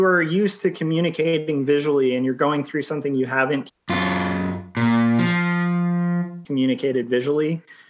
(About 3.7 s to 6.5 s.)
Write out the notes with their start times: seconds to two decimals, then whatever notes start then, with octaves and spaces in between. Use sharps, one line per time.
3.89 F#2 F4
4.77 A#2
5.19 F3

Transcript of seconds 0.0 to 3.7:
are used to communicating visually and you're going through something you haven't